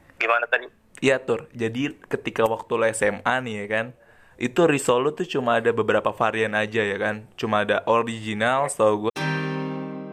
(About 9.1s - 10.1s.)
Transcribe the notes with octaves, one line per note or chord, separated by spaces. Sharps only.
D#3 G3 C4 D#4 G4